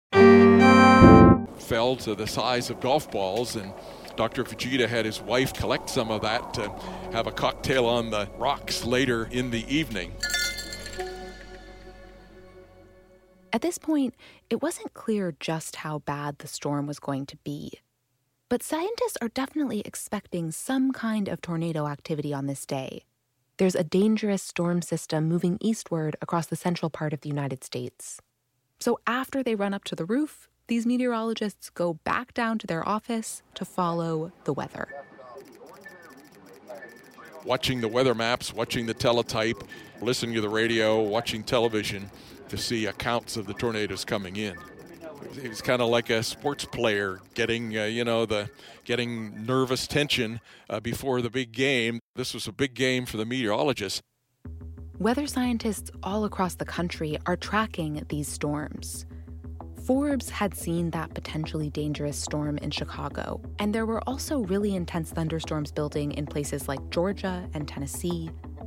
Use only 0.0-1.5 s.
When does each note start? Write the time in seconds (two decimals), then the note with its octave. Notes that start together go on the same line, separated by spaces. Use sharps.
0.12 G2 A#3 G4
0.59 C4 G5
1.01 B1 F2 A2